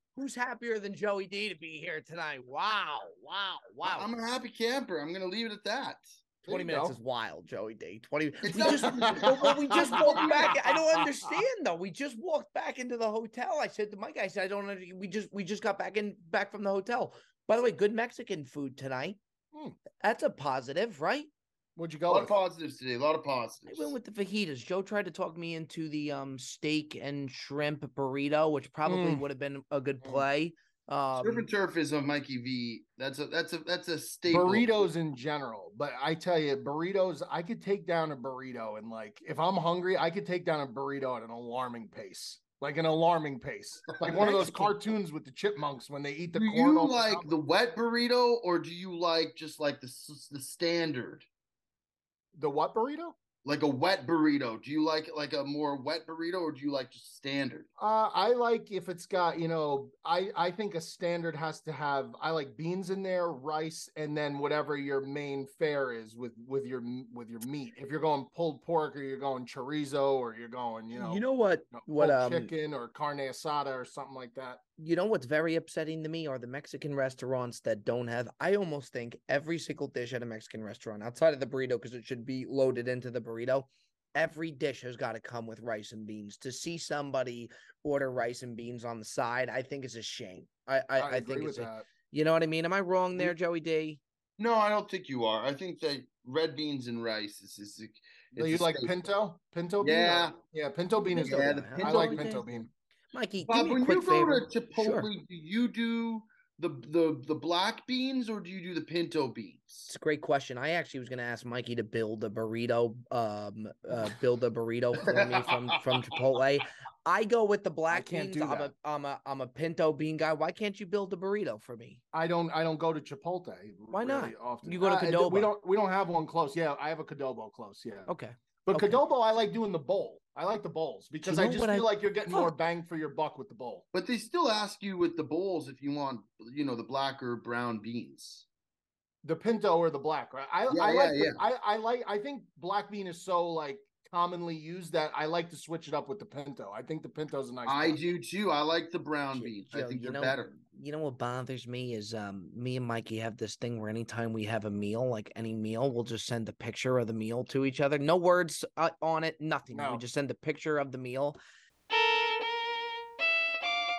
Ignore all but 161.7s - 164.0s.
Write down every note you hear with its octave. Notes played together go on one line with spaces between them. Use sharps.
A4 A#4
A#4
E5
F5 D6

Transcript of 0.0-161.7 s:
Who's happier than Joey D to be here tonight? Wow, wow, wow. I'm a happy camper. I'm going to leave it at that. There 20 minutes go. is wild, Joey D. 20 we just, but- but we just walked back. I don't understand though. We just walked back into the hotel. I said to Mike, I said, I don't under- we just we just got back in back from the hotel. By the way, good Mexican food tonight. Hmm. That's a positive, right? What'd you go? A go lot with? of positives today. A lot of I positives. went with the fajitas. Joe tried to talk me into the um steak and shrimp burrito, which probably Mm. would have been a good Mm. play. Um, Surf and turf is a Mikey V. That's a that's a that's a staple. burritos in general. But I tell you, burritos, I could take down a burrito and like if I'm hungry, I could take down a burrito at an alarming pace. Like an alarming pace. Like one of those cartoons with the chipmunks when they eat the Do corn. you the like top. the wet burrito or do you like just like the the standard, the what burrito? Like a wet burrito? Do you like like a more wet burrito or do you like just standard? Uh, I like if it's got, you know, I I think a standard has to have. I like beans in there, rice, and then whatever your main fare is with with your with your meat. If you're going pulled pork, or you're going chorizo, or you're going, you know, you know what? you know, What pulled um, chicken or carne asada or something like that. You know what's very upsetting to me are the Mexican restaurants that don't have. I almost think every single dish at a Mexican restaurant, outside of the burrito, because it should be loaded into the burrito, every dish has got to come with rice and beans. To see somebody order rice and beans on the side, I think is a shame. I I, I, agree think with it's a, that. you know what I mean. Am I wrong there, Joey D? No, I don't think you are. I think that red beans and rice is is. So it's you like staple. pinto? Pinto bean? Yeah. yeah. Pinto bean is Yeah, good. the I pinto like bean. pinto bean. Mikey, Bob, give me a when quick you go favor. to Chipotle, Sure. do you do the the the black beans or do you do the pinto beans? It's a great question. I actually was going to ask Mikey to build a burrito, um, uh, build a burrito for me from from Chipotle. I go with the black can't beans. do I'm a that. I'm a I'm a pinto bean guy. Why can't you build a burrito for me? I don't. I don't go to Chipotle. Why really not? Often. You go to Uh, Qdoba. We don't. We don't have one close. Yeah, I have a Qdoba close. Yeah. Okay. But Okay. Qdoba, I like doing the bowl. I like the bowls because You I just feel I- like you're getting more bang for your buck with the bowl. But they still ask you with the bowls if you want, you know, the black or brown beans. The pinto or the black, right? I, Yeah, I yeah, like. the- yeah. I, I like. I think black bean is so like commonly used that I like to switch it up with the pinto. I think the pinto's a nice. I one. do too. I like the brown Jo- beans. Joe, I think you they're know- better. You know what bothers me is um me and Mikey have this thing where anytime we have a meal, like any meal, we'll just send a picture of the meal to each other. No words uh, on it, nothing. We just send a picture of the meal.